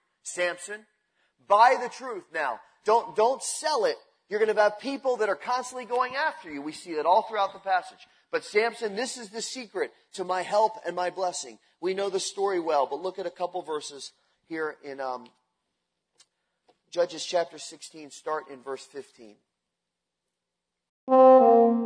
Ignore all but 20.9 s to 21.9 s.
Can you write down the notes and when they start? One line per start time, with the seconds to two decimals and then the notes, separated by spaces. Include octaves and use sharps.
21.09 C4
21.39 A#3